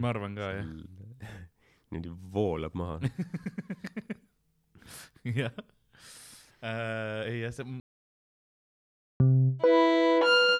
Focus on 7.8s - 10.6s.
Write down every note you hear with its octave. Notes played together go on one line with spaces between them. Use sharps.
C3
E4 B4
F6